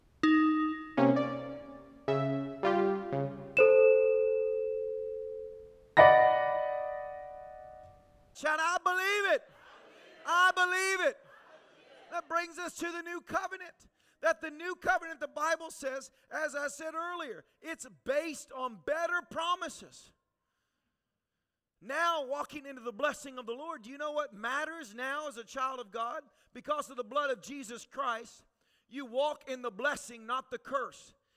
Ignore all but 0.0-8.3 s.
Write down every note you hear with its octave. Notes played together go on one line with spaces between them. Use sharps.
D#4
C3 A#3 C#4
D5
C#3 E5
G3 F4 G4
C#3
A4 C5 E7
D5 D#5 F#5 B5 A#6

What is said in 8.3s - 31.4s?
Shout, I believe it. I believe it. That brings us to the new covenant. That the new covenant, the Bible says, as I said earlier, it's based on better promises. Now, walking into the blessing of the Lord, do you know what matters now as a child of God? Because of the blood of Jesus Christ, you walk in the blessing, not the curse.